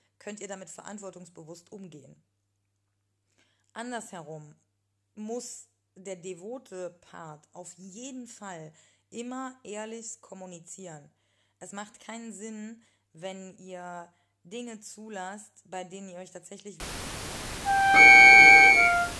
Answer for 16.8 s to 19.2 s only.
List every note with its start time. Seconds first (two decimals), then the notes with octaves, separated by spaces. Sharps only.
17.67 G5
17.96 C#7 D7
18.76 F5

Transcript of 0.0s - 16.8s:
könnt ihr damit verantwortungsbewusst umgehen. Andersherum muss der devote Part auf jeden Fall immer ehrlich kommunizieren. Es macht keinen Sinn, wenn ihr Dinge zulasst, bei denen ihr euch tatsächlich